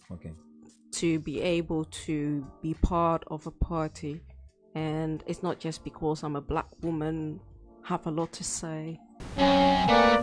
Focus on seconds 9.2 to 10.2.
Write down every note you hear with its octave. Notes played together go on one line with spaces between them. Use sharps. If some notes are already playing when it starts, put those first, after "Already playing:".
F#2 C4 C#4 G5 G#5
A3 A#3 B4 D5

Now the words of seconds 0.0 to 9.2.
Okay. To be able to be part of a party. And it's not just because I'm a black woman, have a lot to say.